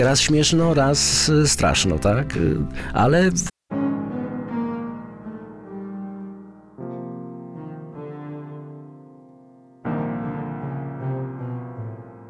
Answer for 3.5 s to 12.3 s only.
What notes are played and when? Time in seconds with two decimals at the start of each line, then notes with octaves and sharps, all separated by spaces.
3.71 A#1 G#2 D#3 G#3 C#4
4.10 B3
4.49 A#3
5.24 A3
5.63 G3
6.78 C3 F3 A#3
7.55 D#3
7.94 D3
9.85 C2 A#2 D#3 F3 A#3 D4
10.23 D3
10.61 C#3
11.00 C3
11.38 B2
11.76 A2